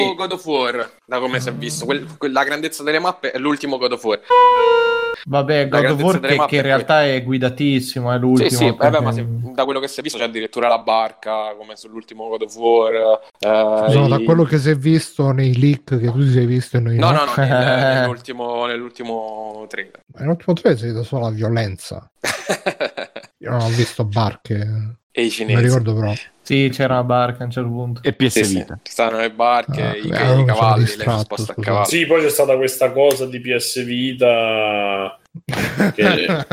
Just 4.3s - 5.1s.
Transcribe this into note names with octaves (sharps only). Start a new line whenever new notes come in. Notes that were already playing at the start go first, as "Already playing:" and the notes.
Already playing: B4
A#4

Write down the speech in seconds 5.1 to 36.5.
Vabbè, La God of War che, che in è realtà è guidatissimo, è l'ultimo. Sì, sì, vabbè, ma se- da quello che si è visto c'è addirittura la barca, come sull'ultimo God of War. eh, da i- quello che si è visto nei leak che tu ti sei visto e noi No, no. no, no, nel- nell'ultimo, nell'ultimo trailer. Ma L'ultimo trailer si vede solo la violenza. Io non ho visto barche. E i Non cinesi. mi ricordo però. Sì, c'era una barca a un certo punto. E PS Sì, sì. Vita. Ci stanno le barche, Ah, i, beh, i cavalli, lei distratto, sposta a cavallo. Sì, poi c'è stata questa cosa di PS Vita che,